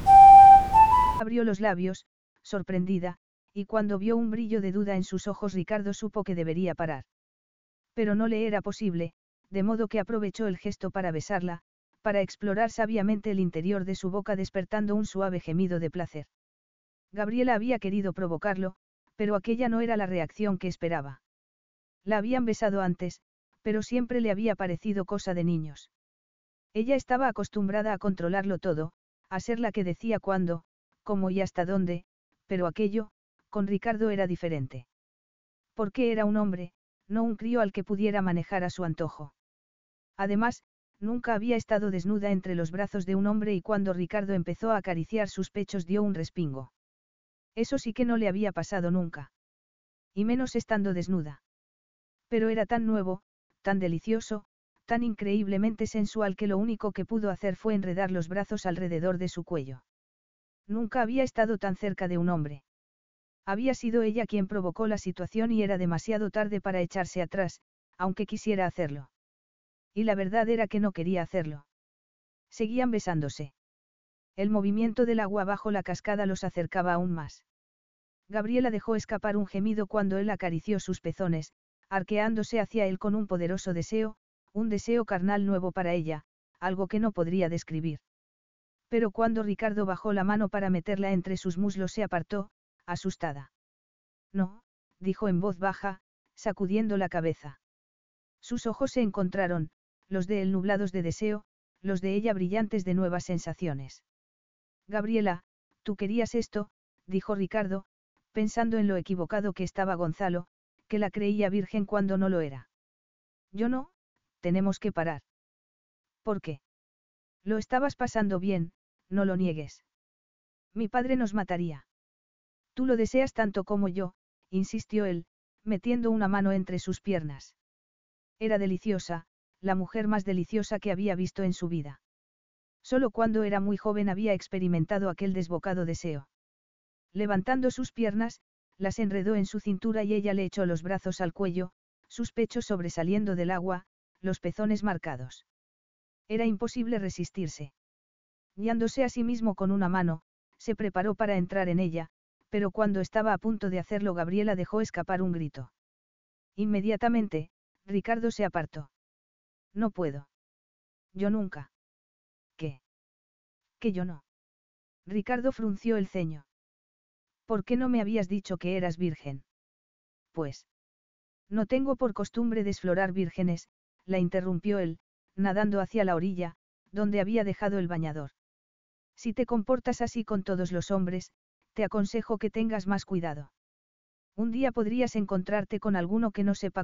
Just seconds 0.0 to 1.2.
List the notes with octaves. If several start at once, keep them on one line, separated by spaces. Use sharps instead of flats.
G5
A5
B5